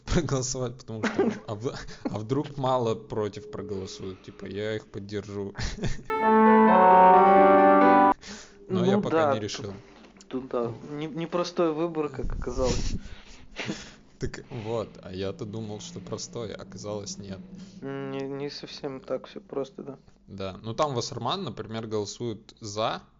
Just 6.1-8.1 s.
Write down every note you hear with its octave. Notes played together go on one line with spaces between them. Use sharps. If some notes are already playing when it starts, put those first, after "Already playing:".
Already playing: A4
A3 A4
B4
F#3 C5
G4
G3 F#4
D4
D4
B3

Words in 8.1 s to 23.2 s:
Но ну, я пока да, не решил. Тут, тут да, не, непростой выбор, как оказалось. Так вот, а я-то думал, что простой, оказалось нет. Не, не совсем так все просто, да. Да, ну там Вассерман, например, голосует за,